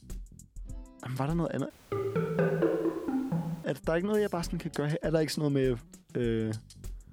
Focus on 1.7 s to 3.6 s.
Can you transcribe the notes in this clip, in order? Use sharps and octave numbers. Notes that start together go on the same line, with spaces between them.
A2 G4
E3 A4
E3 G4 B4
E4 A4 C5
E4
C4
E3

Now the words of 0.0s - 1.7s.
Jamen, var der noget andet?